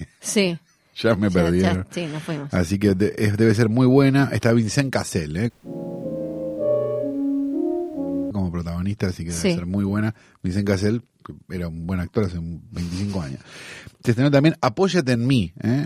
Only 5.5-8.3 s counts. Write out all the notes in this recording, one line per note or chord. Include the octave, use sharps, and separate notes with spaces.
C3 D#3 F3 G#3 A#3 C#4
E2 A3 D#4 C5
B2 G#4 A4 C#5 D5
C#4
D#4 F4
F2 C#4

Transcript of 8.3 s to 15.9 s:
como protagonista, así que debe Sí. ser muy buena. Vincent Cassel era un buen actor hace un 25 años. Se estrenó también Apóyate en mí, ¿eh?